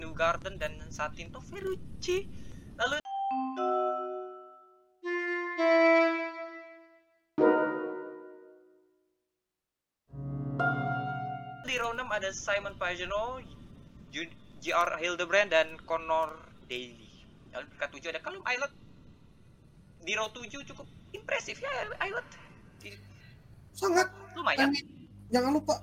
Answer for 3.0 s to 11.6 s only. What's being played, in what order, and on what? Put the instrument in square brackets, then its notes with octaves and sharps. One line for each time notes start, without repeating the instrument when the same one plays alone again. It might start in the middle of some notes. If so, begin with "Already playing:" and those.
[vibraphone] G5
C4
F#4 D#5 F#5 E6
[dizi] F4
E4
[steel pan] D#4 F#4 A#4 B4
[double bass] B1 C#3
[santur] F5 [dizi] F#5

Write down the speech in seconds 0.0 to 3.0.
Newgarden dan Satinto Ferrucci. Lalu